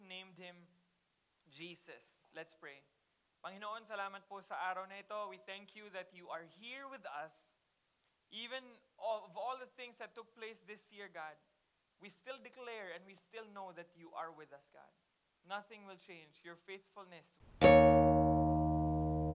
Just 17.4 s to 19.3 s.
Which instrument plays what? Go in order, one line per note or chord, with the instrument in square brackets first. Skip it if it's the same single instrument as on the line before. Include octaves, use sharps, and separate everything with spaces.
[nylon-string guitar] D#2 C#5